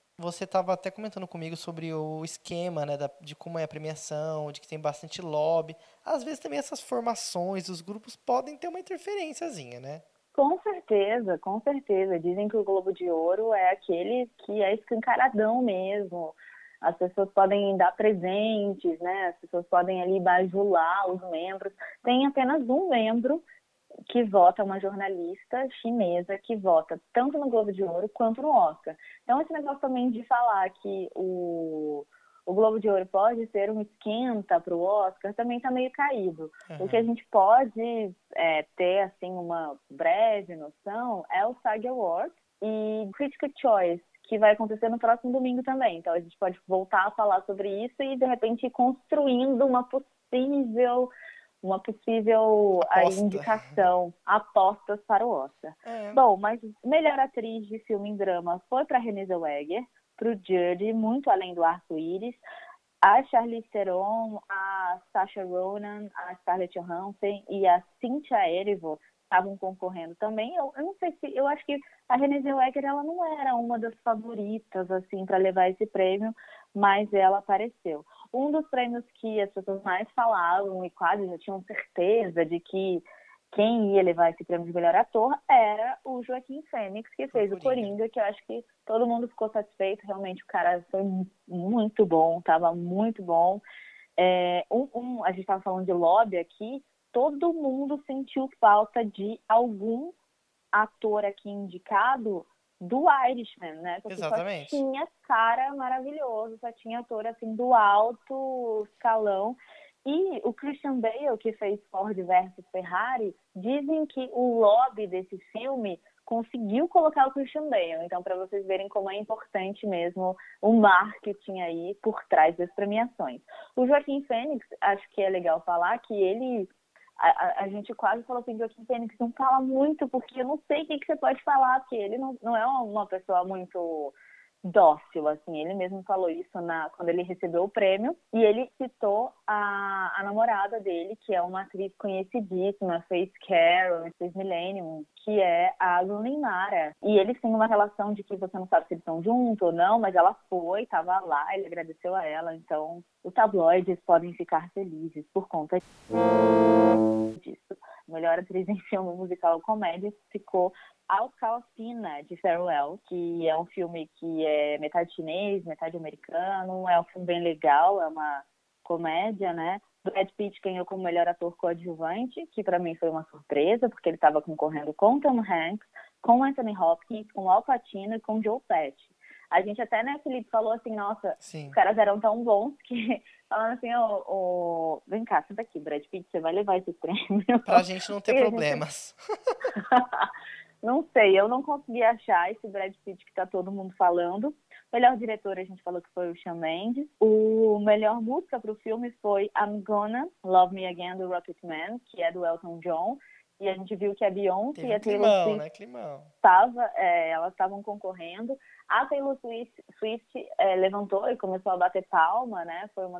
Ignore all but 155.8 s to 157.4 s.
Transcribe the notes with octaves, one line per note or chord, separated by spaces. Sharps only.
A2 F3 A#3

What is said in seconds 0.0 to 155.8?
Você estava até comentando comigo sobre o esquema, né, da- de como é a premiação, de que tem bastante lobby. Às vezes também essas formações, os grupos podem ter uma interferênciazinha, né? Com certeza, com certeza. Dizem que o Globo de Ouro é aquele que é escancaradão mesmo. as pessoas podem dar presentes, né? As pessoas podem ali bajular os membros. Tem apenas um membro que vota, uma jornalista chinesa que vota tanto no Globo de Ouro quanto no Oscar. Então, esse negócio também de falar que o, o Globo de Ouro pode ser um esquenta para o Oscar também está meio caído. Uhum. O que a gente pode é, ter, assim, uma breve noção é o SAG Awards e Critical Choice, que vai acontecer no próximo domingo também. Então, a gente pode voltar a falar sobre isso e, de repente, ir construindo uma possível uma possível aí, indicação, apostas para o Oscar. É. Bom, mas melhor atriz de filme em drama foi para Renée Zellweger, para o Judy, muito além do arco-íris, a Charlize Theron, a Sacha Ronan, a Scarlett Johansson e a Cynthia Erivo estavam concorrendo também. Eu, eu, não sei se, eu acho que a Renée Zellweger ela não era uma das favoritas assim para levar esse prêmio, mas ela apareceu. Um dos prêmios que as pessoas mais falavam e quase já tinham certeza de que quem ia levar esse prêmio de melhor ator era o Joaquim Fênix, que fez o Coringa, que eu acho que todo mundo ficou satisfeito. Realmente, o cara foi muito bom, estava muito bom. É, um, um, a gente estava falando de lobby aqui, todo mundo sentiu falta de algum ator aqui indicado do Irishman, né? Porque Exatamente. só tinha cara maravilhoso, só tinha ator assim do alto escalão. E o Christian Bale, que fez Ford versus Ferrari, dizem que o lobby desse filme conseguiu colocar o Christian Bale. Então, para vocês verem como é importante mesmo o marketing aí por trás das premiações. O Joaquim Fênix, acho que é legal falar que ele a, a, gente quase falou assim, Joaquim Fênix, não fala muito, porque eu não sei o que, que você pode falar, porque ele não, não é uma pessoa muito dócil, assim, ele mesmo falou isso na, quando ele recebeu o prêmio, e ele citou a, a namorada dele, que é uma atriz conhecidíssima, fez Carol, fez Millennium, que é a Rooney Mara. E eles têm uma relação de que você não sabe se eles estão juntos ou não, mas ela foi, estava lá, ele agradeceu a ela, então os tabloides podem ficar felizes por conta